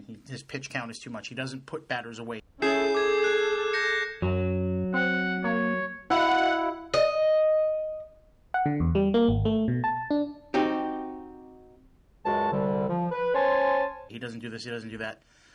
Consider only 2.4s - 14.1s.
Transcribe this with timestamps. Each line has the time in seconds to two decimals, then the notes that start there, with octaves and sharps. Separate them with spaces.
2.62 C#4 E4 G#4 A4 G6 C7 E7
2.95 A4 D6 G#6
3.24 F#6
3.73 G6 A#6 C#7
4.22 F#2 F#3
4.94 C4 F#5
5.44 A#3 C#5
6.10 E4 F#4 D#5 F5 F#5
6.94 D#5
8.54 F#5
8.66 D3
8.80 E2
8.95 G3
9.14 A#3
9.28 G#1
9.45 A3
9.68 B2
9.84 A5
10.11 D4
10.54 C4 D#4 F#4 G4
12.25 C#2 F#2 G#3 F#4 A5
12.52 C2 D3 G3
12.88 F3
13.11 B4
13.34 C#4 C5 C#5 G#5 A5 C6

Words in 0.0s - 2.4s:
He, his pitch count is too much. He doesn't put batters away.